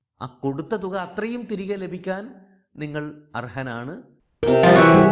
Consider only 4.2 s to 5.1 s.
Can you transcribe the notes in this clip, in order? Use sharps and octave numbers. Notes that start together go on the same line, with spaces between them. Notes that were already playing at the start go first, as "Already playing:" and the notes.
C3 A#4 G5
F3 G3 F4
E3 C4 F#4 C#5 E5
G3 G#4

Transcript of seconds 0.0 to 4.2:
ആ കൊടുത്ത തുക അത്രയും തിരികെ ലഭിക്കാൻ നിങ്ങൾ അർഹനാണ്